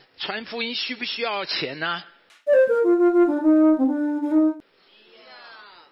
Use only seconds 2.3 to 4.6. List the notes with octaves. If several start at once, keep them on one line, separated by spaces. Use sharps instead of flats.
D5
C5
A#4
F4
F4
F4
D4
D#4
C4
D4
D4
D#4